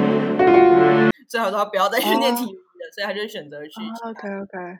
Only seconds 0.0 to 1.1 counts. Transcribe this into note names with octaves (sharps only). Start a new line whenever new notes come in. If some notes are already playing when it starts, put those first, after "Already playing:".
Already playing: D3 F#3 A3 C4
F#4
F4
F#4
D3 F#3 A3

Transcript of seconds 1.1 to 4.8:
所以他说不要再去念 TUE 的，所以他就选择去 OK OK